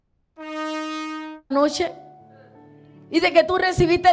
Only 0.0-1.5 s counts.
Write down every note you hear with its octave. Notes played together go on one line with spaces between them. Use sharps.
D#4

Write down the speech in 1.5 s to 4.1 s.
noche? ¿Y de que tú recibiste